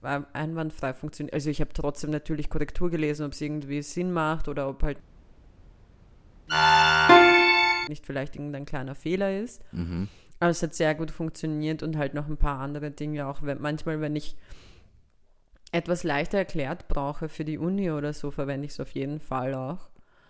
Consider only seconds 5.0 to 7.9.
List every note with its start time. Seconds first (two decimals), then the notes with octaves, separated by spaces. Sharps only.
6.50 D#2 A5 F6 F#6
7.09 F4 A5 C#7